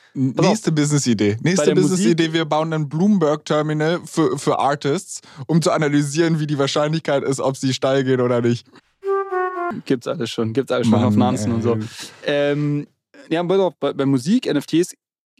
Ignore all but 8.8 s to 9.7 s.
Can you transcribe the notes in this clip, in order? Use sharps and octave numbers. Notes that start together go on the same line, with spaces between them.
G4
F#4
F4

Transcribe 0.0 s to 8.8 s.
Nächste Business-Idee. Nächste Business-Idee, wir bauen ein Bloomberg-Terminal für, für Artists, um zu analysieren, wie die Wahrscheinlichkeit ist, ob sie steil gehen oder nicht.